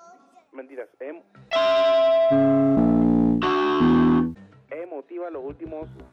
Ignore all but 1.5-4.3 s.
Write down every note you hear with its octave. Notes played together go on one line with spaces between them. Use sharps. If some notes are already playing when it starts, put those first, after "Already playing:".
E5 C6
C#3
A#1
D4 F#4
E2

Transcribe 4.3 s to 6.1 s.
es emotiva los últimos